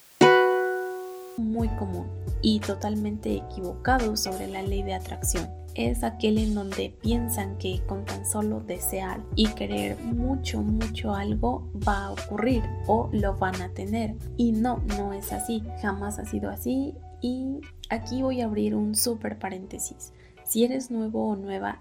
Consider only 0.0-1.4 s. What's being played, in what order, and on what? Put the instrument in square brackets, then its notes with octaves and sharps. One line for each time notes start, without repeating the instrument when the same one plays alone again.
[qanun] F#4 B4